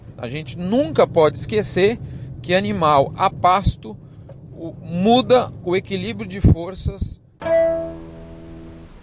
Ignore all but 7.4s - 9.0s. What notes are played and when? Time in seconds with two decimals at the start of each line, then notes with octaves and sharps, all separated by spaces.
7.42 E2 E4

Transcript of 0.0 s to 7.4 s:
a gente nunca pode esquecer que animal a pasto muda o equilíbrio de forças